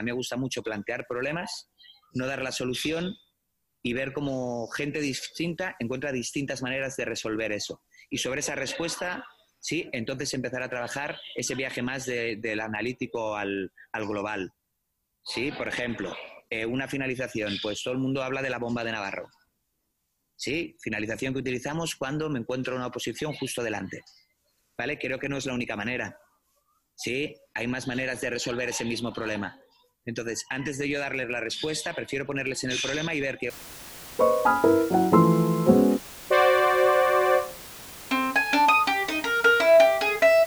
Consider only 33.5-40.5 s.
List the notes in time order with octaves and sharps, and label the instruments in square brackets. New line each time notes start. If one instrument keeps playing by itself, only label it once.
[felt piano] B4 C5 D#5 C#6
G#5 B5 D#6 F6
E4 A#4 B4
F#3 E4 F#5
E3 F3 A3 C6 E6
G#3 B3 C#4 F#4 C5
[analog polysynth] F#4 C5 D5
[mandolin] C4
G#5
D4
D#6
G4
D#4
A#4
A#4
E4
G4
G#4
E5